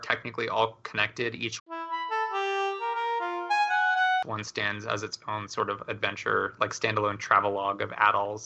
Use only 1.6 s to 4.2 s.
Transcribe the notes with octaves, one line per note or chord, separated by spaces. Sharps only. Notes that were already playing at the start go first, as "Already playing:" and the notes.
E4
B5
A4
G4
A#4
A#4
F4
G#5
F#5
F#5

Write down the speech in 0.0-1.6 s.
technically all connected, each